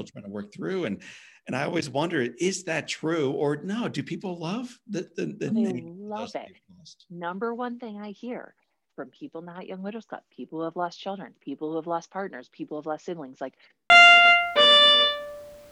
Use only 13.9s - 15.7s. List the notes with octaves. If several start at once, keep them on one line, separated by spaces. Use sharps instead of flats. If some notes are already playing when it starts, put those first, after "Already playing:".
Already playing: F5
D5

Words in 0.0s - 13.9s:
trying to work through. And and I always wonder, is that true or no? Do people love the the, the name love it. lost? Number one thing I hear from people not Young Widows Club, people who have lost children, people who have lost partners, people who have lost siblings, like